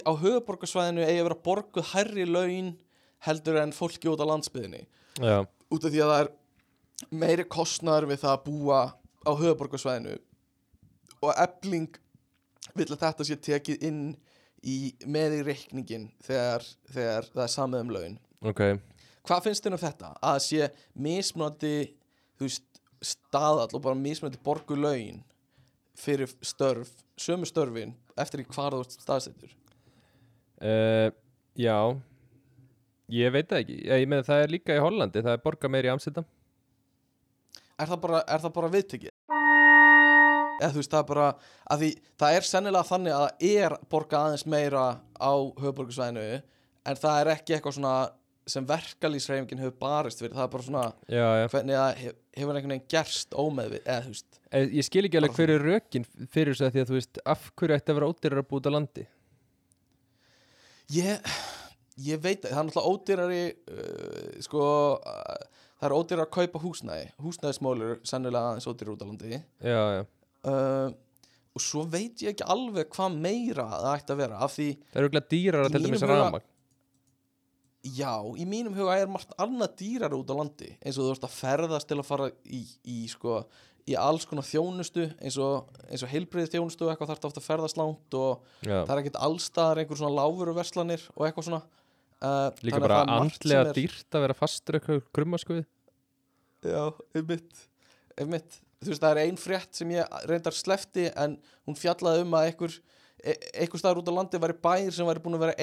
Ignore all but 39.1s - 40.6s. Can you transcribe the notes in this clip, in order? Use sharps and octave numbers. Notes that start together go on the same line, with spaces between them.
D4 A#5